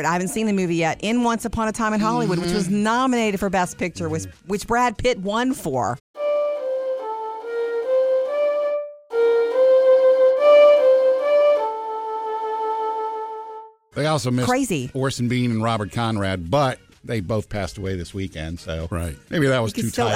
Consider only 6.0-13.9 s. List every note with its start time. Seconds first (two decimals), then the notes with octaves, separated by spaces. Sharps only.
6.17 D5
6.60 C5
7.02 A4
7.44 A#4
7.86 C5
8.28 D5
9.12 A#4
9.55 C5
10.38 D5
10.80 C5
11.22 D5
11.65 A4